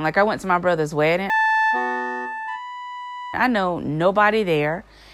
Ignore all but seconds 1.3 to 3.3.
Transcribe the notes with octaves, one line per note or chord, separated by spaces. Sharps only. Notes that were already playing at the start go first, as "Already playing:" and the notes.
Already playing: A5
B3 F#4
B5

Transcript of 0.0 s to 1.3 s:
Like I went to my brother's wedding.